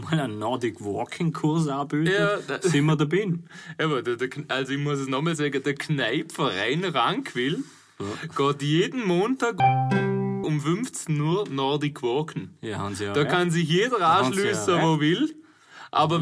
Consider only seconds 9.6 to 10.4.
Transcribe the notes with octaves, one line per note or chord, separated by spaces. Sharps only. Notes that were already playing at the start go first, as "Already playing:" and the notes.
Already playing: C3 G5
G3